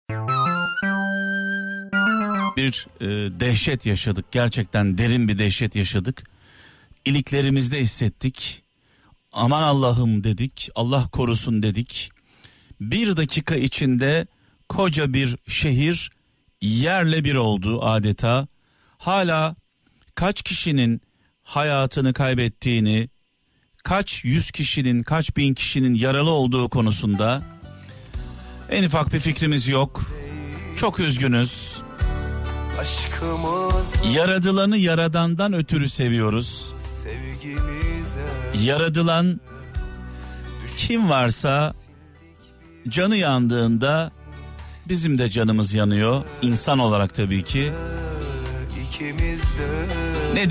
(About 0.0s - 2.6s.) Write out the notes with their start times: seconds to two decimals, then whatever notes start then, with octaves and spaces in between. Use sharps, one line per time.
0.09 A2
0.28 C3 E6
0.37 D#6
0.45 F3 E6
0.55 F6
0.76 F#6
0.82 G3 G6
1.93 G3 F6
2.06 A3 E6
2.21 G#3
2.29 E6
2.34 G3
2.40 C6